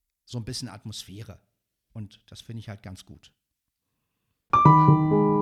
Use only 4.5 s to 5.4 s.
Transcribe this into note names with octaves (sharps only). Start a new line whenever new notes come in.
D6
D#3 B5
D#3
G#3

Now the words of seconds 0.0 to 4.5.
so ein bisschen Atmosphäre. Und das finde ich halt ganz gut.